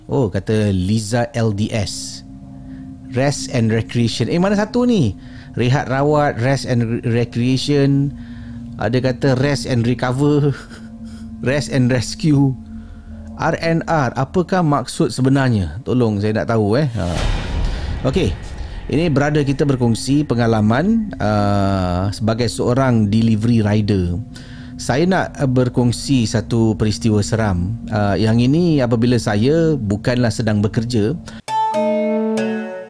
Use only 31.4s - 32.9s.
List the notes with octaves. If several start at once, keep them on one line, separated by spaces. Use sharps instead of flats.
A4
A3 D#4
F#3